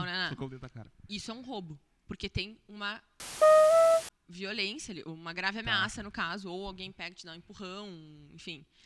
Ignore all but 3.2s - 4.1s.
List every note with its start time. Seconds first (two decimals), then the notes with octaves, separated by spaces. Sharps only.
3.41 D#5
3.70 E5